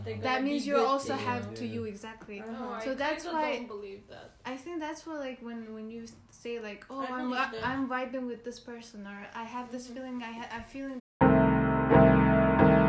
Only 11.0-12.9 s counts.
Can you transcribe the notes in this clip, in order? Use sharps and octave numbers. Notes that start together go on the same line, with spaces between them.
C2 C3 D#3 A3
C2 C3 D#3 A3
C2 C3 D#3 A3